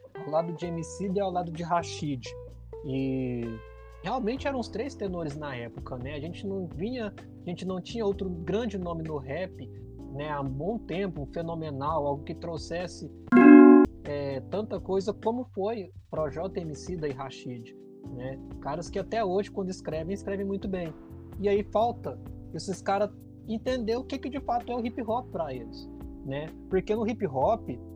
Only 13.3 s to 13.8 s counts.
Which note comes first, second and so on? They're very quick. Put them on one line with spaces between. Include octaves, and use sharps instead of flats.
B3 F#4 D4